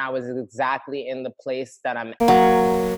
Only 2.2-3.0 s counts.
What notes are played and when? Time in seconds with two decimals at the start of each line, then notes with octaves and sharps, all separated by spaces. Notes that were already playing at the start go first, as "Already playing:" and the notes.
Already playing: A#3
2.28 F#3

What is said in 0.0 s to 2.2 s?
I was exactly in the place that I'm